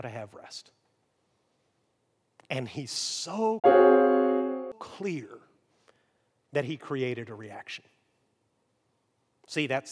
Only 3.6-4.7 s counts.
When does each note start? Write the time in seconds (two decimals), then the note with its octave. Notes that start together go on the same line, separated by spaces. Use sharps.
3.64 C4 F#4 G#4 C#5 F5